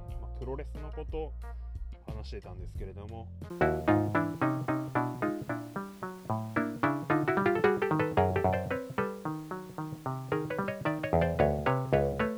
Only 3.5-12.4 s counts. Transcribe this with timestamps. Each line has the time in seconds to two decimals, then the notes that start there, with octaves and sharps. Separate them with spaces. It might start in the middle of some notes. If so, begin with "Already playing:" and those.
Already playing: F3
3.61 D#2 E4 F#4
3.88 G#2 D#4 F4
4.15 E3 D4 E4
4.42 C3 C#4 D#4
4.68 C3 C#4 D#4
4.95 B2 D4 E4
5.22 G#3 D#4 F4
5.49 A#2 D4 E4
5.76 G3
6.03 F#3
6.30 A2
6.56 A#3 D4 E4
6.83 C#3 D4 E4
7.10 D3 D#4 F4
7.28 E4 F#4
7.37 G3
7.46 F4 G4
7.55 A4
7.64 G3 F#4 G#4
7.82 G4 A4
7.91 D#3
8.00 A4 B4
8.17 F#2 G#4 A#4
8.36 G4 A4
8.44 F#2
8.53 C5 D5
8.71 C4 B4 C#5
8.98 G3 A4 B4
9.25 D#3
9.51 F#3
9.78 D#3
10.06 C3
10.32 D#3 G#4 A#4
10.50 B4 C#5
10.59 G3
10.68 C#5 D#5
10.85 D#3 D5 E5
11.03 C#5 D#5
11.13 E2
11.21 C5 D5
11.39 D2 B4 C#5
11.66 C3 B4 C#5
11.93 C#2 B4 C#5
12.19 A3 B4 C#5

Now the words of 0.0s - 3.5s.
まあ、プロレスのこと話してたんですけれども、